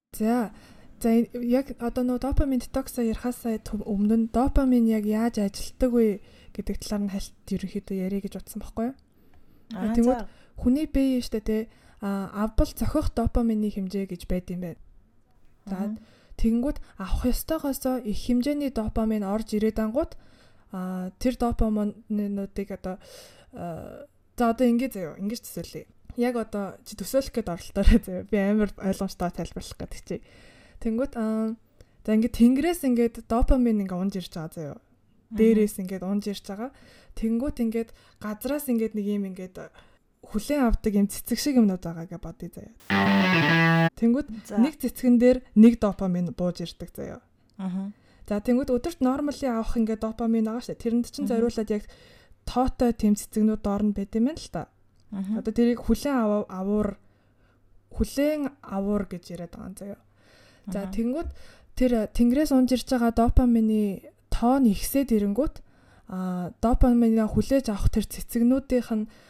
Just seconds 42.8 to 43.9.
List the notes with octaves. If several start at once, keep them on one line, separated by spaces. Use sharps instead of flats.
G2
G2
F#3
E3
D3
E3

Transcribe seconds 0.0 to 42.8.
За За яг одоо нөө допамин детоксоо ярихаасаа өмнө нь допамин яг яаж ажилтдаг вэ гэдэг талаар нь хальт ерөнхийдөө ярих гэж утсан байхгүй юу? Тэгвэл хүний бие штэ те авбал цохих допамины хэмжээ гэж байд юм байна. За тэгэнгүүт авах ёстойгоосоо их хэмжээний допамин орж ирээд ангууд тэр допаминуудыг одоо за одоо ингэ заяа ингэж төсөөлье. Яг одоо чи төсөөлөх гээд оролдоорой заяа. Би амар ойлгомжтой тайлбарлах гэдэг чи. Тэнгүүт за ингэ тэнгэрээс ингээд допамин ингээ унж ирж байгаа заяа. Дээрээс ингээд унж ирж байгаа. Тэнгүүт ингээд газраас ингээд нэг юм ингээд хүлээн авдаг юм цэцэг шиг юмнууд байгаа гэж бодъё заяа.